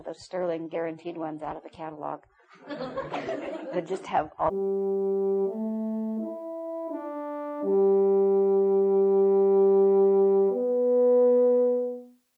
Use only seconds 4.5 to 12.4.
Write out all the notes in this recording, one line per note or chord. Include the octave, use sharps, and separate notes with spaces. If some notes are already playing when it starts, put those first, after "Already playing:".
Already playing: G3
A3
E4
D4
G3
B3